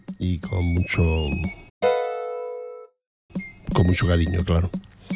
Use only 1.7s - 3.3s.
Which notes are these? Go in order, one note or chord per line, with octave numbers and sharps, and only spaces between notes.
A4 B4 D#5 F5 F#5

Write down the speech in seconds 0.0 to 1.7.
y con mucho,